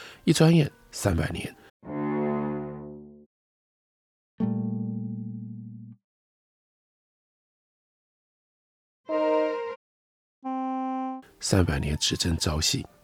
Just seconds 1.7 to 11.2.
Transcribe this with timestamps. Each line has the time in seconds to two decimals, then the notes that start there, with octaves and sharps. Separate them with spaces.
1.86 D2
4.40 A#2 G3 A3
9.09 D#4 A#4 C5
10.45 C4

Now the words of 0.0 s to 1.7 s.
一转眼三百年，